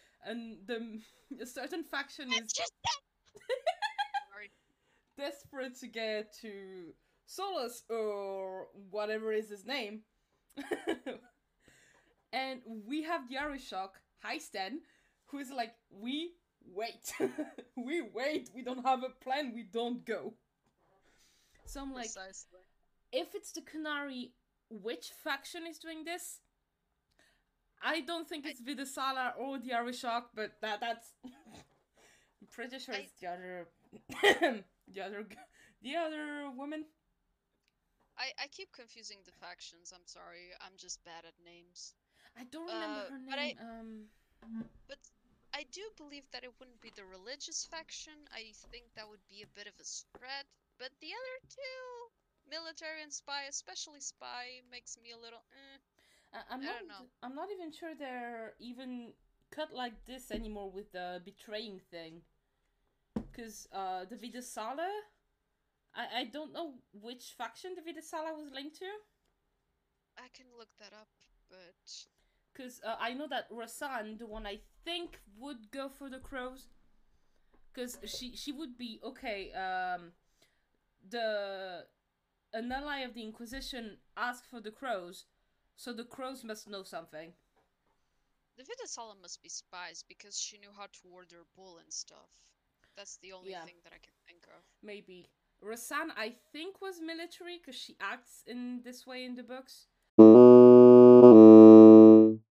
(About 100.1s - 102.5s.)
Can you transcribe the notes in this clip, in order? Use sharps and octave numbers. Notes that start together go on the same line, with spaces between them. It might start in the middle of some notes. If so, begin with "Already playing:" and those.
A2
B2
B2
A2